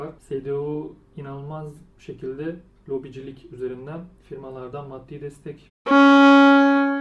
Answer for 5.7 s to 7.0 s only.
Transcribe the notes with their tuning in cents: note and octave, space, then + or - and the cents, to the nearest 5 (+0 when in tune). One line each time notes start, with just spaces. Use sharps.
C#4 +5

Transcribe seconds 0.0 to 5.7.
var. CDU inanılmaz şekilde lobicilik üzerinden firmalardan maddi destek